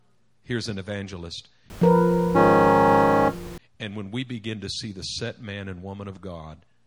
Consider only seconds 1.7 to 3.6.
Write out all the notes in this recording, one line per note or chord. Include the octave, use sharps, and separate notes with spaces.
F3 A#4 B4
G#2 D#3 C#4 F4